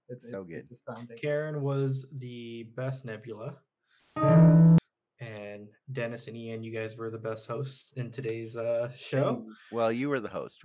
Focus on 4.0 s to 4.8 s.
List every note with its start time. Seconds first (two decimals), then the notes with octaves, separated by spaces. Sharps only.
4.16 D#4
4.22 D3
4.28 E3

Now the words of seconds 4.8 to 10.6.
and Dennis and Ian, you guys were the best hosts in today's uh, show. Well, you were the host.